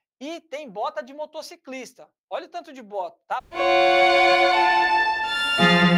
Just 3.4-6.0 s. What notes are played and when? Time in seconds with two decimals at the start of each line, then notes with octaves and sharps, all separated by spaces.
3.56 F4 C#5 F#5
4.53 A5
5.26 F6 A6
5.58 F3 G#4 F5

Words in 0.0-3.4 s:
e tem bota de motociclista. Olha o tanto de bota, tá?